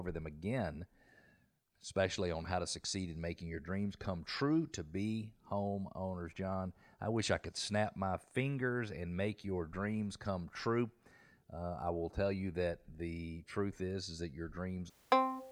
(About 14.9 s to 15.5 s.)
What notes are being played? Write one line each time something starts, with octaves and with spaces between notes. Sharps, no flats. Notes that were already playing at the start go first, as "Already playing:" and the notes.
C4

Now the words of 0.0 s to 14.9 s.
over them again, especially on how to succeed in making your dreams come true to be homeowners? John, I wish I could snap my fingers and make your dreams come true. Uh, I will tell you that the truth is is that your dreams